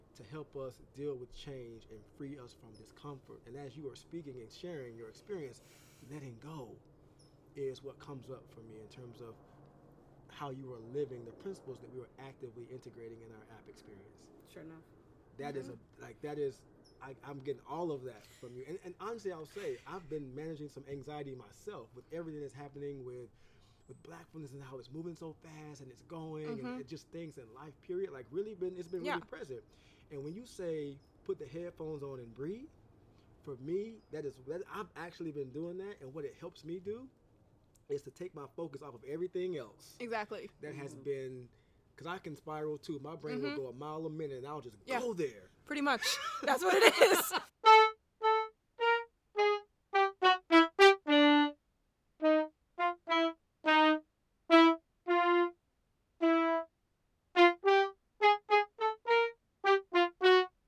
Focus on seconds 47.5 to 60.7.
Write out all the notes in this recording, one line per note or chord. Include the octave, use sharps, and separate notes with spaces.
A4
A4
A#4
G#4
G4
F#4
E4
G4
D4
D#4
F4
E4
D#4
E4
F4
E4
F4
G4
G#4
G#4
A4
A#4
G4
F4
F#4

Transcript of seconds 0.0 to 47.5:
to help us deal with change and free us from discomfort. And as you are speaking and sharing your experience, letting go is what comes up for me in terms of how you were living the principles that we were actively integrating in our app experience. Sure enough. That is mm-hmm. a like that is I, I'm getting all of that from you. And, and honestly, I'll say I've been managing some anxiety myself with everything that's happening with with blackfulness and how it's moving so fast and it's going and mm-hmm. it just things in life. Period. Like really been it's been Yeah. really present. And when you say put the headphones on and breathe, for me that is that I've actually been doing that. And what it helps me do is to take my focus off of everything else Exactly. that has mm-hmm. been because I can spiral too. My brain will mm-hmm. go a mile a minute, and I'll just Yeah. go there. Pretty much. That's what it is.